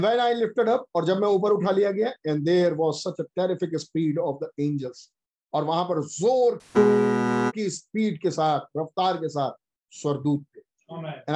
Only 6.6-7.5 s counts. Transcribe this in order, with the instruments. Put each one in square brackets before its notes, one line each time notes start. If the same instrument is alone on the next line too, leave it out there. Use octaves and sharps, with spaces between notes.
[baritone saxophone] B2 [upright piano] G#3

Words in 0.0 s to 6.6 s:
when I lifted up और जब मैं ऊपर उठा लिया गया and there was such terrific speed of the angels और वहाँ पर ज़ोर